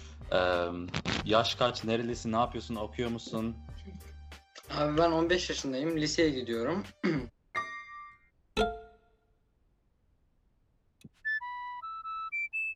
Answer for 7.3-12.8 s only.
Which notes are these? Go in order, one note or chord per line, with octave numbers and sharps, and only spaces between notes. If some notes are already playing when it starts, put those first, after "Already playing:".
D6 A#6 C7
A4 A#4 F5
A6
B5
E6
E6
D7
E7